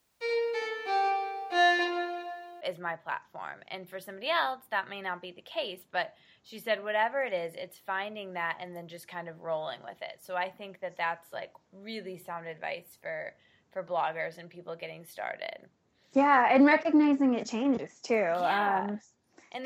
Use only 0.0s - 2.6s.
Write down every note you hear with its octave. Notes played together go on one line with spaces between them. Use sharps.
A#4
A4
G4
F4